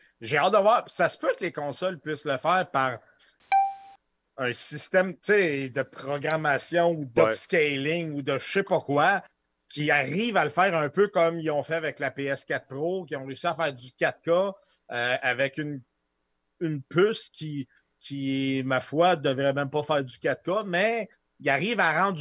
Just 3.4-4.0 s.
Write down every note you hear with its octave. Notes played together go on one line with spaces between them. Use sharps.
G5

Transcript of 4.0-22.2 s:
un système tu sais, de programmation ou d'upscaling ou de je sais pas quoi qui arrive à le faire un peu comme ils ont fait avec la PS4 Pro, qui ont réussi à faire du 4K euh, avec une, une puce qui, qui, ma foi, ne devrait même pas faire du 4K, mais ils arrivent à rendre